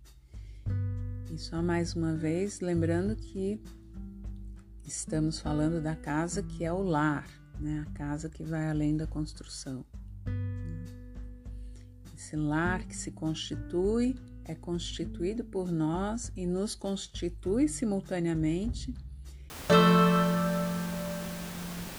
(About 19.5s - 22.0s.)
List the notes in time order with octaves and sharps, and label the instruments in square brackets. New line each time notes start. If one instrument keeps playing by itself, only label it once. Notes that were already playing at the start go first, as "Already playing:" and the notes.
[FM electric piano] F3 G6 A6 [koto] A3 C5 [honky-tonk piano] D5 E6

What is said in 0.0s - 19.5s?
E só mais uma vez, lembrando que estamos falando da casa que é o lar, né? a casa que vai além da construção. Esse lar que se constitui é constituído por nós e nos constitui simultaneamente